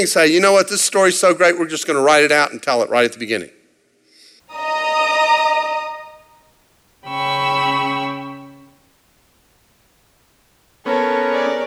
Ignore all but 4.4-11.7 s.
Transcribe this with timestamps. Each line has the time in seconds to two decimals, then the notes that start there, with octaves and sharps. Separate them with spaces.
4.54 D#5 A#5 D#6
7.07 C#3 C#4 G5 B5 C#6 E6
10.86 B3 C#4 A4 A#4 C#5
11.28 G#4 D5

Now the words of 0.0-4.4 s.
say, you know what, this story's so great, we're just going to write it out and tell it right at the beginning?